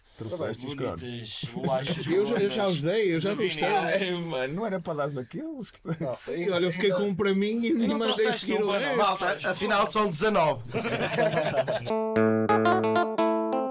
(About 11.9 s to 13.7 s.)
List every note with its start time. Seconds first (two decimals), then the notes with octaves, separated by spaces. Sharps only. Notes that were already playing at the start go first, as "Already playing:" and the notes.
Already playing: A3
12.16 A2
12.49 A2 G#4
12.65 F4
12.72 F#4
12.84 A3
12.96 F4
13.18 A3 E4
13.53 C4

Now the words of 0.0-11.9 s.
Trouxeste os caras. bonitas bolachas. Eu, já- eu já os dei, eu já gostei. vinil. É, mano, não era para dar aqueles. Não, E olha, eu fiquei com um para mim e me Não mandei seguir o. Malta, afinal são 19.